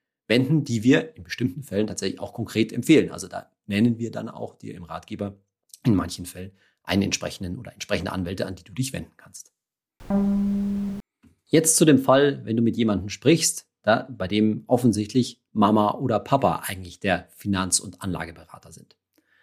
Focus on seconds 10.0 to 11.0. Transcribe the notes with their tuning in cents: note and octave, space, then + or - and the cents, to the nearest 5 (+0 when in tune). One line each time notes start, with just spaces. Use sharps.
G3 +40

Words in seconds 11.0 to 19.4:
Jetzt zu dem Fall, wenn du mit jemandem sprichst, da, bei dem offensichtlich Mama oder Papa eigentlich der Finanz- und Anlageberater sind.